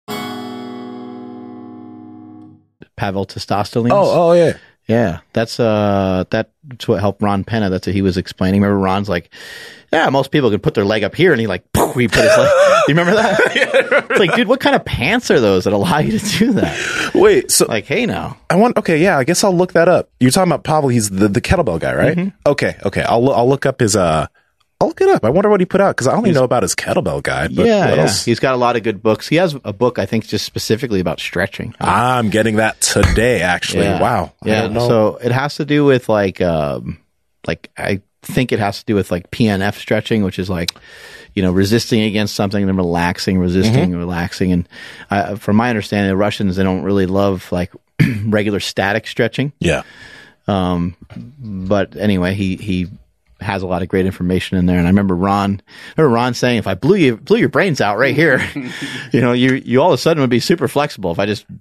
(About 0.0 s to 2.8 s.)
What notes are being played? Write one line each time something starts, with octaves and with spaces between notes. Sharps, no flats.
G#2 B2 E4 F#5 C#6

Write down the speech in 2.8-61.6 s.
for Pavel Tsatsouline. Oh, oh yeah. Yeah, that's uh, that's what helped Ron Penna. That's what he was explaining. Remember, Ron's like, yeah, most people can put their leg up here, and he like, poof, he put his leg. you remember that? it's like, dude, what kind of pants are those that allow you to do that? Wait, so Like, hey, now, I want. Okay, yeah, I guess I'll look that up. You're talking about Pavel. He's the, the kettlebell guy, right? Mm-hmm. Okay, okay. I'll I'll look up his. Uh, I'll look it up. I wonder what he put out because I only know about his kettlebell guy. But yeah, yeah. he's got a lot of good books. He has a book, I think, just specifically about stretching. I'm getting that today. Actually, wow. Yeah. So it has to do with like, um, like I think it has to do with like PNF stretching, which is like, you know, resisting against something and then relaxing, resisting, Mm-hmm. relaxing. And uh, from my understanding, the Russians they don't really love like regular static stretching. yeah, But anyway, he he has a lot of great information in there. And I remember Ron, I remember Ron saying, if I blew you blew your brains out right here, you know, you you all of a sudden would be super flexible if I just